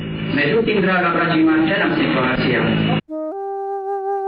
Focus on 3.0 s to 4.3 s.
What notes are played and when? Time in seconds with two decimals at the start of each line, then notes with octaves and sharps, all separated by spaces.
3.09 D#4
3.32 G4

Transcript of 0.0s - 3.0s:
Međutim, draga braći, ima sedam situacija.